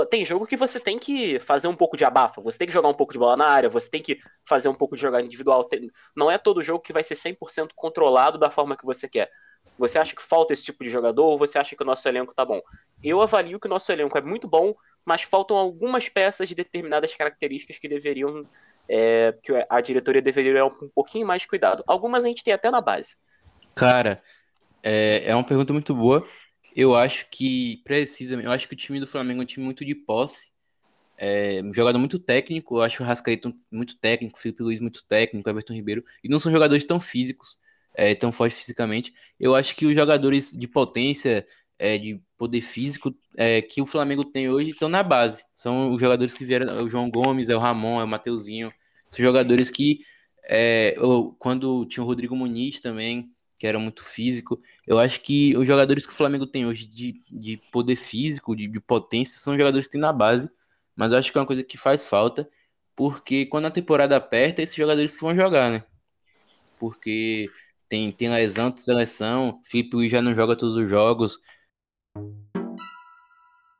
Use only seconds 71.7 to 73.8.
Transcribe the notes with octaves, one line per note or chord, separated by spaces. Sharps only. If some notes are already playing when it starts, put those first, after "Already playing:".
G#2
F#3 G3 A#3 C#4 E4 G4
B5 E6 F6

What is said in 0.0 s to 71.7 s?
Tem jogo que você tem que fazer um pouco de abafa, você tem que jogar um pouco de bola na área, você tem que fazer um pouco de jogar individual. Não é todo jogo que vai ser 100% controlado da forma que você quer. Você acha que falta esse tipo de jogador ou você acha que o nosso elenco tá bom? Eu avalio que o nosso elenco é muito bom, mas faltam algumas peças de determinadas características que deveriam. É, que a diretoria deveria um pouquinho mais de cuidado. Algumas a gente tem até na base. Cara, é, é uma pergunta muito boa. Eu acho que precisa. Eu acho que o time do Flamengo é um time muito de posse. É, um jogador muito técnico. Eu acho o Rascaeta muito técnico, o Felipe Luiz muito técnico, Everton Ribeiro. E não são jogadores tão físicos é, tão forte fisicamente. Eu acho que os jogadores de potência, é, de poder físico é, que o Flamengo tem hoje estão na base. São os jogadores que vieram, é o João Gomes, é o Ramon, é o Mateuzinho. São jogadores que, é, eu, quando tinha o Rodrigo Muniz também, que era muito físico, eu acho que os jogadores que o Flamengo tem hoje de, de poder físico, de, de potência, são jogadores que tem na base. Mas eu acho que é uma coisa que faz falta, porque quando a temporada aperta, esses jogadores que vão jogar, né? Porque tem, tem lesão de seleção, Felipe Luiz já não joga todos os jogos,